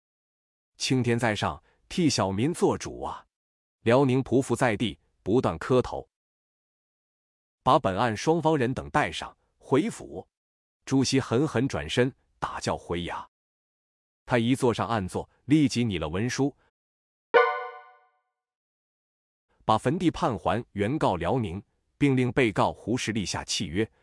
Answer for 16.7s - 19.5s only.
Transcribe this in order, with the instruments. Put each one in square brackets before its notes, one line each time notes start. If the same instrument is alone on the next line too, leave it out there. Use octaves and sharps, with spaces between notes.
[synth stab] A#4 B4 D5 F#5 C6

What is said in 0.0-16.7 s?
青天在上，替小民做主啊！辽宁匍匐在地，不断磕头。把本案双方人等带上回府。朱熹狠狠转身，打叫回衙。他一坐上案座，立即拟了文书，